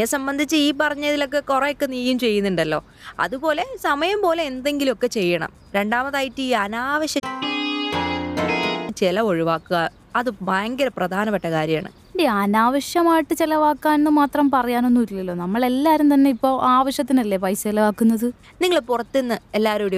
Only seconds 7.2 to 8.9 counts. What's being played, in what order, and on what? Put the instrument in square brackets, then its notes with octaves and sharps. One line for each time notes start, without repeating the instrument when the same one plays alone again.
[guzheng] C4 B5
[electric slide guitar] D4 [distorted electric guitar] G#4
[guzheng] F2 D4 [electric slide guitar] A#4 C5 A#5
[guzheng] F3 G#3 E4 [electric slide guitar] B3 A4 F#5 [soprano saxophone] D#4
[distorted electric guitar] G#4 [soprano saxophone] A#4
[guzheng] G#3